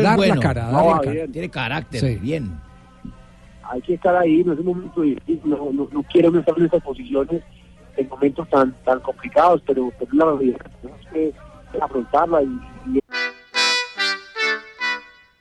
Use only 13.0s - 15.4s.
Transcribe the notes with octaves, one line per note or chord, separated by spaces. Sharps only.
B3 E4 G4 B4
A3 C4 E4 G4 B4
G3 D4 G4
A3 D4 F#4 A4
A3 D4 F#4 B4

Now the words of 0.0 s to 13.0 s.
dar es bueno. la cara, a No, dar cara. bien. Tiene carácter, Sí. bien. Hay que estar ahí, no es un momento difícil, no, no, no quiero no estar en estas posiciones en momentos tan tan complicados, pero, pero la realidad tenemos que afrontarla y, y